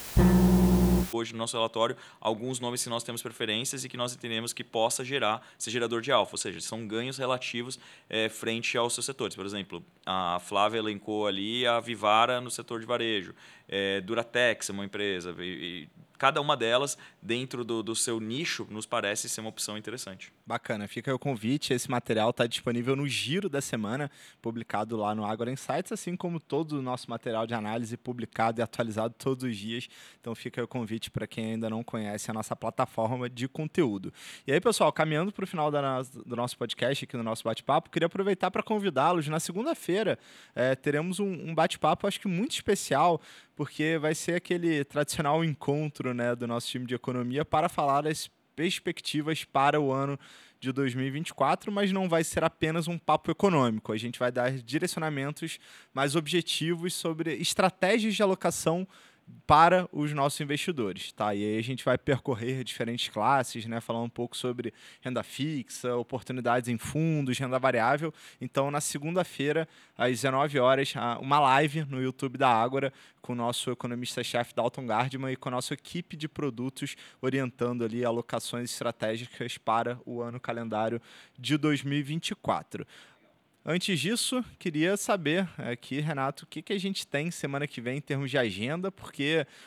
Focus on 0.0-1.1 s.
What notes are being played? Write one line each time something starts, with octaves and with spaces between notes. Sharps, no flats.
B1 F3 F#3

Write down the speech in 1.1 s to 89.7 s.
hoje no nosso relatório alguns nomes que nós temos preferências e que nós entendemos que possa gerar, ser gerador de alfa, ou seja, são ganhos relativos é, frente aos seus setores. Por exemplo, a Flávia elencou ali a Vivara no setor de varejo, é, Duratex é uma empresa, cada uma delas, dentro do, do seu nicho, nos parece ser uma opção interessante. Bacana, fica o convite. Esse material está disponível no Giro da Semana, publicado lá no Agora Insights, assim como todo o nosso material de análise publicado e atualizado todos os dias. Então fica o convite para quem ainda não conhece a nossa plataforma de conteúdo. E aí, pessoal, caminhando para o final da, do nosso podcast, aqui no nosso bate-papo, queria aproveitar para convidá-los. Na segunda-feira é, teremos um, um bate-papo, acho que muito especial, porque vai ser aquele tradicional encontro né, do nosso time de economia para falar das perspectivas para o ano de 2024, mas não vai ser apenas um papo econômico. A gente vai dar direcionamentos mais objetivos sobre estratégias de alocação para os nossos investidores, tá? E aí a gente vai percorrer diferentes classes, né? Falar um pouco sobre renda fixa, oportunidades em fundos, renda variável. Então, na segunda-feira, às 19 horas, uma live no YouTube da Ágora com o nosso economista-chefe Dalton Gardman e com a nossa equipe de produtos orientando ali alocações estratégicas para o ano calendário de 2024. Antes disso, queria saber aqui, Renato, o que, que a gente tem semana que vem em termos de agenda, porque